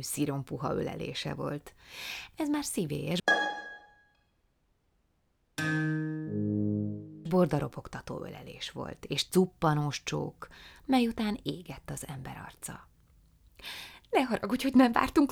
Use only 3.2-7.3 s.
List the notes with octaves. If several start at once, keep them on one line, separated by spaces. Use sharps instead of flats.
G#5
D#3
G#2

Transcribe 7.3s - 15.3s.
bordaropogtató ölelés volt, és cuppanós csók, mely után égett az ember arca. Ne haragudj, hogy nem vártunk,